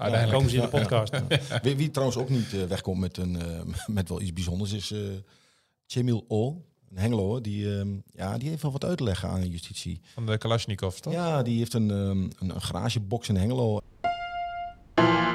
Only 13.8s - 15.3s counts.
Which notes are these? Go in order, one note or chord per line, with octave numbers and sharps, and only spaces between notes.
F5
A#2 E3 F3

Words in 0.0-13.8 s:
Dan Uiteindelijk. komen ze in de podcast. Wie, wie trouwens ook niet eh, wegkomt met, een, eh, met wel iets bijzonders is eh Cemil O. Een Hengelo, die, eh, ja, die heeft wel wat uit te leggen aan de justitie. Van de Kalashnikov, toch? Ja, die heeft een, ehm, een, een garagebox in Hengelo.